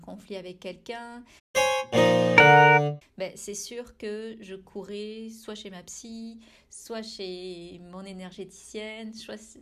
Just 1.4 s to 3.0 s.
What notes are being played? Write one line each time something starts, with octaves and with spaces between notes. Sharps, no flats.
C5 C#5 G#5
A#2 F3 D#4
D3 A#4 F#5